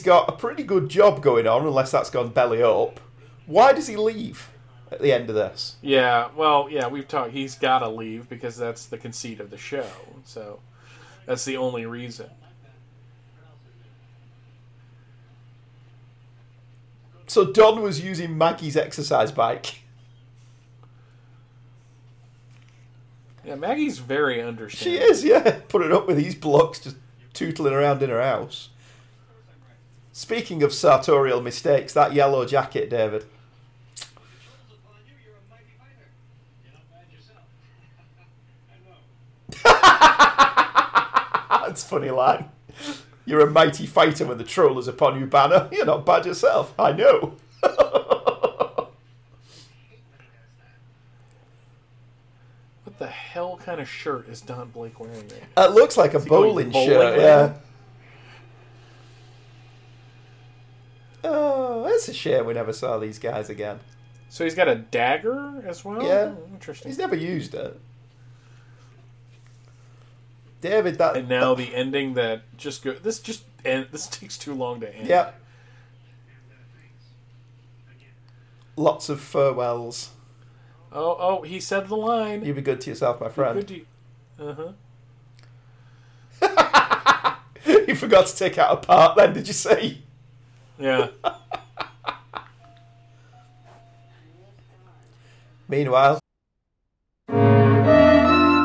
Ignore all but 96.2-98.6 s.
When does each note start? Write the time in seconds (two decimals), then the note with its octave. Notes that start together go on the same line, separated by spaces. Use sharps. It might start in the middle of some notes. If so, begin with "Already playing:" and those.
97.31 A2 C#3 A#3
97.87 E2 D4 D#5 E5
98.28 D4 F4 E6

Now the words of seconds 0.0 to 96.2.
got a pretty good job going on, unless that's gone belly up. Why does he leave at the end of this? Yeah, well, yeah, we've talked. He's got to leave because that's the conceit of the show. So that's the only reason. So Don was using Maggie's exercise bike. Yeah, Maggie's very understanding. She is, yeah. Putting up with these blocks just tootling around in her house. Speaking of sartorial mistakes, that yellow jacket, David. That's funny line. You're a mighty fighter when the troll is upon you, Banner. You're not bad yourself. I know. What the hell kind of shirt is Don Blake wearing? Right It looks like a bowling, bowling shirt, yeah. Oh, it's a shame we never saw these guys again. So he's got a dagger as well. Yeah. Oh, interesting. He's never used it. David, that. and now the ending that just go. This just and This takes too long to end. Yeah. Lots of farewells. Oh, oh, he said the line. You be good to yourself, my friend. You... Uh huh. you forgot to take out a part then, did you say? Yeah. Meanwhile,